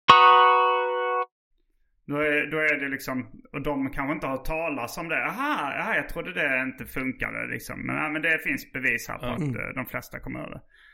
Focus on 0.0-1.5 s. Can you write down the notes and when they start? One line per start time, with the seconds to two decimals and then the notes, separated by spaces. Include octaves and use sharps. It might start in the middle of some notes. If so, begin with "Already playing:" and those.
0.09 F#4 B4 A#5 C#6 D#6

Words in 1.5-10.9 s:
Då är, då är det liksom, och de kanske inte har talas om det. Aha, aha jag trodde det inte funkade liksom. Men, ja, men det finns bevis här på att eh, de flesta kommer det.